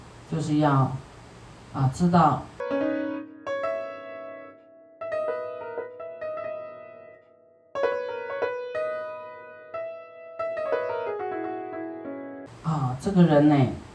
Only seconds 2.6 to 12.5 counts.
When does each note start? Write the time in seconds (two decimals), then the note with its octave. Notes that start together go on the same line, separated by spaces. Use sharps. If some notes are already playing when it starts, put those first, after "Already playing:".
Already playing: A#4 B4 C#5
2.71 C#4
2.81 D#4
3.47 C#5
3.63 E5
5.01 E5
5.12 D#5
5.28 B4
5.61 A#4
5.78 B4
6.00 E5
6.21 D#5
6.37 E5
6.44 D#5
7.75 C#5
7.83 B4
7.92 C#5
8.09 A#4
8.30 C#5
8.42 B4
8.75 D#5
9.74 E5
10.39 E5
10.57 D#5
10.66 C#5
10.72 B4
10.89 A#4
11.06 G#4
11.19 F#4
11.31 E4
11.44 F#4
11.73 E4
12.05 C#4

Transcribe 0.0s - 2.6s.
就是要啊知道